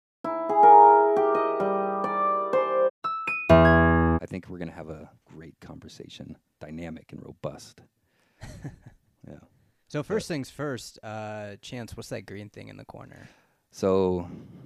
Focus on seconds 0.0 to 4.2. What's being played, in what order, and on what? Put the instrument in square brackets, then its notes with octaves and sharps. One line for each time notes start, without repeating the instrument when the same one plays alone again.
[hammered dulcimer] E4
G#4
A#4
G4
D#5
G3
D5
C5
[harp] E6
D#7
E2
G#6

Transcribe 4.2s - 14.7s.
I think we're gonna have a great conversation, dynamic and robust. yeah. So first things first, uh, Chance, what's that green thing in the corner? So